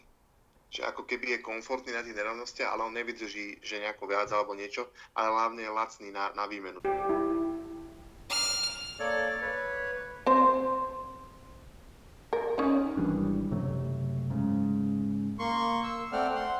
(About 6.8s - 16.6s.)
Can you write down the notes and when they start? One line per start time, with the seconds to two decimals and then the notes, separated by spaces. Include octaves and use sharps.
6.85 G4
7.09 E4
8.30 F6
8.99 A#3 A4 C#5 D5
9.41 B4 C#5
10.26 C4 C5
12.33 A#4
12.58 C#4 D#4
12.97 G#1 E3 G3 D4
13.51 F#1 C3 F#3 A3
14.30 G#2 C#3
15.39 A#3 C6 C#6
15.84 E6
16.12 A3 C4 D5 F#5 G5 F6
16.35 F#5 C6